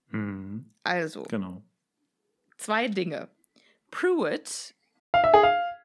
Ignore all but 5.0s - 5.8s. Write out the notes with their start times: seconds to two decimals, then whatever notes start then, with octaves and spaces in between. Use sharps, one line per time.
5.14 F5
5.24 E5
5.34 G#4
5.43 F5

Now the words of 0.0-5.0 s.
Mhm. Also, Genau. zwei Dinge. Pruitt